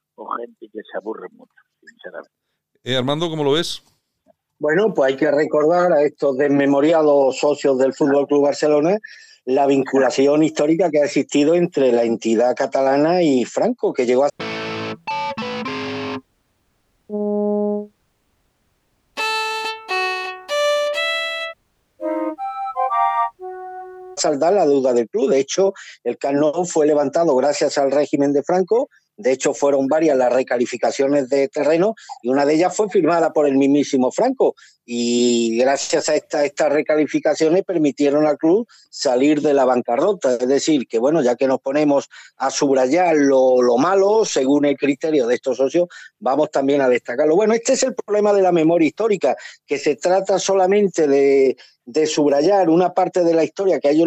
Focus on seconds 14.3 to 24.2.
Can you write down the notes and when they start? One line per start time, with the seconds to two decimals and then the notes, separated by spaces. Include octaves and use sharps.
14.40 E3 A3
15.08 C#5 A5
15.38 A3 B4
15.65 C4 G#4
17.12 G#3
19.17 A4
19.89 F#4
20.49 D5
20.94 E5
22.00 D#4 E4 C5 D#5
22.38 G5 E6
22.76 C5 F#5 G5 C6
22.89 F5 G5 A#5 D6
23.39 F#4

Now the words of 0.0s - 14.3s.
o gente que se aburre mucho, sinceramente. Eh, Armando, ¿cómo lo ves? Bueno, pues hay que recordar a estos desmemoriados socios del Fútbol Club Barcelona la vinculación histórica que ha existido entre la entidad catalana y Franco, que llegó a